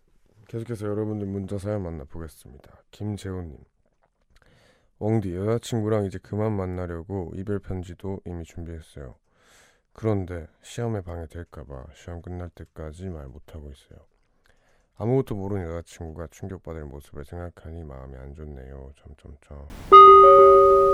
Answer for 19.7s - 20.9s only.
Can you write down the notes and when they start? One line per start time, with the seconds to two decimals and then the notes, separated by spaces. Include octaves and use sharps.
19.92 G4 D#6
20.08 G4
20.23 C#5
20.38 G4
20.55 G4
20.70 G4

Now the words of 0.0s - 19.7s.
계속해서 여러분들 문자 사연 만나보겠습니다. 김재훈님 웡디 여자친구랑 이제 그만 만나려고 이별 편지도 이미 준비했어요. 그런데 시험에 방해될까봐 시험 끝날 때까지 말 못하고 있어요. 아무것도 모르는 여자친구가 충격받을 모습을 생각하니 마음이 안 좋네요. 점점점